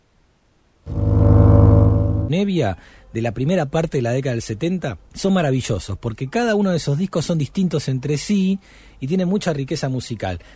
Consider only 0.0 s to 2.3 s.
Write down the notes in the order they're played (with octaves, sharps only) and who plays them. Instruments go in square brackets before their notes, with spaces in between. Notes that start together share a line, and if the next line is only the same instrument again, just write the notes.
[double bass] G#1 E2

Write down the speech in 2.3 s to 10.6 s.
Nevia de la primera parte de la década del 70 son maravillosos porque cada uno de esos discos son distintos entre sí y tienen mucha riqueza musical.